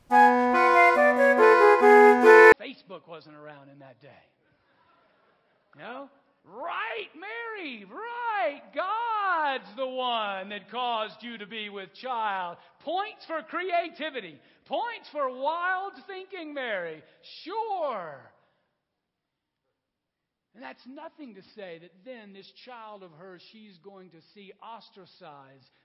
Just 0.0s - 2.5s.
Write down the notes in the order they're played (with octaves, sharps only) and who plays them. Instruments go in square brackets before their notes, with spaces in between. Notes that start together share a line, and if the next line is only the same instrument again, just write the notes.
[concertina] B3 [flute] G#5
[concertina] F4 B4 [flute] F#5
[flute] F5
[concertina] B3 [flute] D5
[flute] C#5
[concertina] F4 B4 [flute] A4
[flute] G#4
[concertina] B3 [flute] G#4
[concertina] F4 B4 [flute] A4